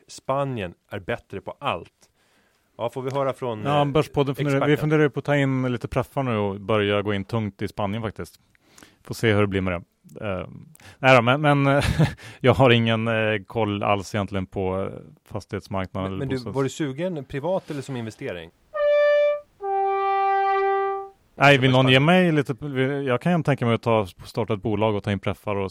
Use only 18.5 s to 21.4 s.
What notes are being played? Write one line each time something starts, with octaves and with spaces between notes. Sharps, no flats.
D5
G4